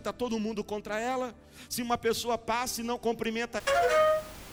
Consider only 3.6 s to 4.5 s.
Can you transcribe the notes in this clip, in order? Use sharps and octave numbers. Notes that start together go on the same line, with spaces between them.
C#5
F5
B4
D#5